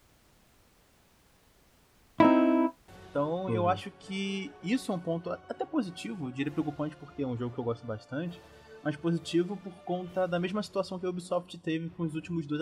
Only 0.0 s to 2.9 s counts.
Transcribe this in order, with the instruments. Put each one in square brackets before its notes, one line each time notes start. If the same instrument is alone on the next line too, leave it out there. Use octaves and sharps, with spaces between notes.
[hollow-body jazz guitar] C4 D#4 E4